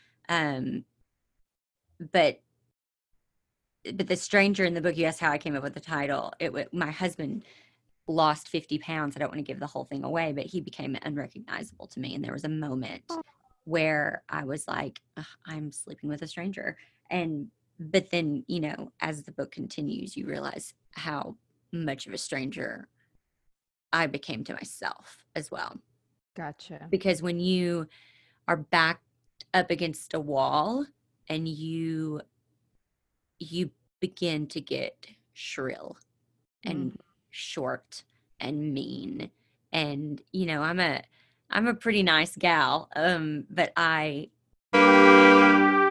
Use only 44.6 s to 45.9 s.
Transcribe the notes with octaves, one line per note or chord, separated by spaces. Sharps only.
G2 A#3 G4 B4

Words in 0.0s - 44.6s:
Um but but the stranger in the book you asked how i came up with the title. It was my husband lost 50 pounds. I don't want to give the whole thing away but he became unrecognizable to me. And there was a moment oh. where i was like i'm sleeping with a stranger. And but then you know as the book continues you realize how much of a stranger i became to myself as well. Gotcha. Because when you are backed up against a wall and you you begin to get shrill and mm. short and mean. And you know i'm a i'm a pretty nice gal um but i